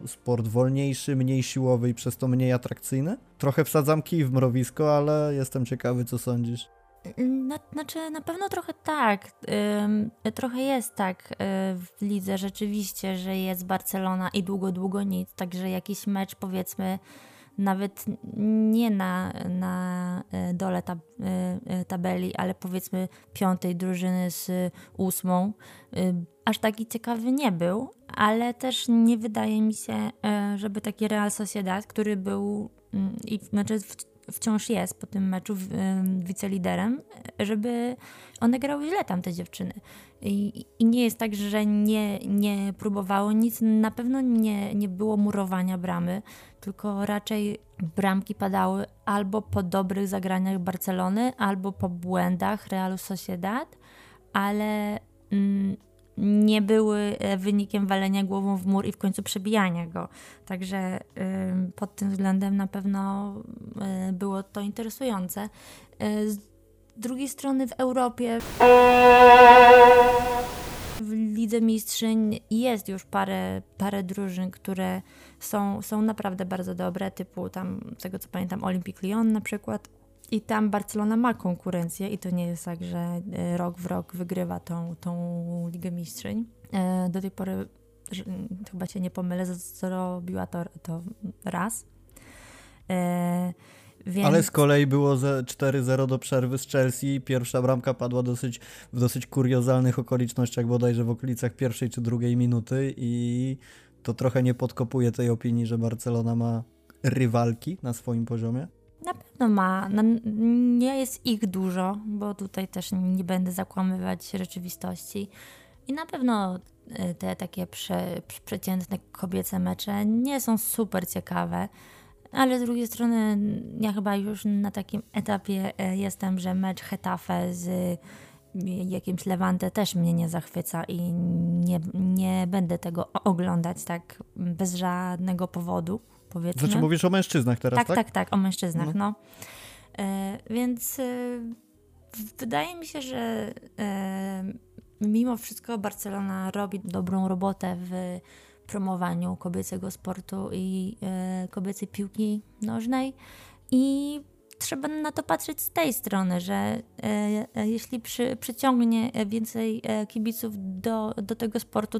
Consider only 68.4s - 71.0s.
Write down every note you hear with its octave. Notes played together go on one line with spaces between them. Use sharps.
B3 B4